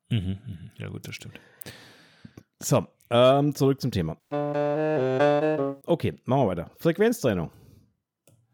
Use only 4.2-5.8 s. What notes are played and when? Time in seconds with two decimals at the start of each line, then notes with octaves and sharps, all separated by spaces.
4.32 D3
4.54 D3
4.76 D#3
4.98 C3
5.19 D3
5.41 D#3
5.58 C#3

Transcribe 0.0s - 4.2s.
Mhm, mhm. Ja gut, das stimmt. So, ähm, zurück zum Thema.